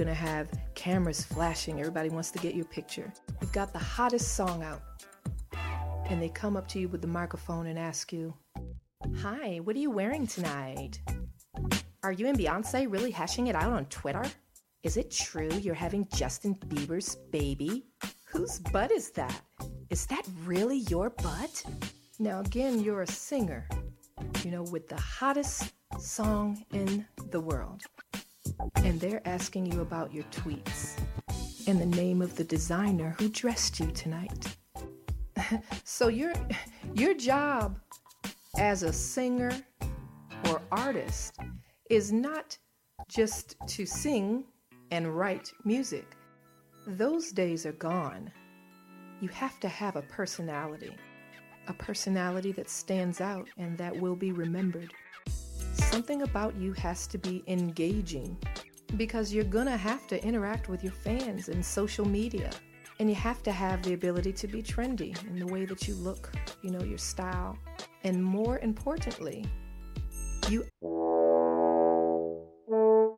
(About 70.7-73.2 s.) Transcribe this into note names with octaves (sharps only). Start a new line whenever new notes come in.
E2
A3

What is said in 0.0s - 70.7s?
gonna have cameras flashing. Everybody wants to get your picture. You've got the hottest song out, and they come up to you with the microphone and ask you, Hi, what are you wearing tonight? Are you and Beyonce really hashing it out on Twitter? Is it true you're having Justin Bieber's baby? Whose butt is that? Is that really your butt? Now, again, you're a singer, you know, with the hottest song in the world. And they're asking you about your tweets and the name of the designer who dressed you tonight. so your your job as a singer or artist is not just to sing and write music. Those days are gone. You have to have a personality, a personality that stands out and that will be remembered. Something about you has to be engaging because you're gonna have to interact with your fans in social media. And you have to have the ability to be trendy in the way that you look, you know, your style. And more importantly, you